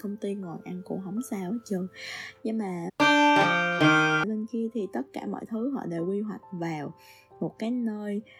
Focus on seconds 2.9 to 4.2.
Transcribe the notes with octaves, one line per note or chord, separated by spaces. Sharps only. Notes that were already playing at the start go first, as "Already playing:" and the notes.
D4 D6 G6 D7 G7
G3
F3
D#3 D6 F6 C7 D#7 G7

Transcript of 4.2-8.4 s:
bên kia thì tất cả mọi thứ họ đều quy hoạch vào một cái nơi